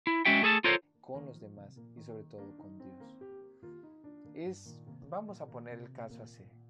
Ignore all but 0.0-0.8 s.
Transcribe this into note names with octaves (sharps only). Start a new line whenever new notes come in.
E4
G#3 C#4 F#4 E5 G5
A3 G#4 A4 A5
F4 A4 A#4 C5 C#5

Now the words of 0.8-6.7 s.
con los demás y sobre todo con Dios. Es, vamos a poner el caso así.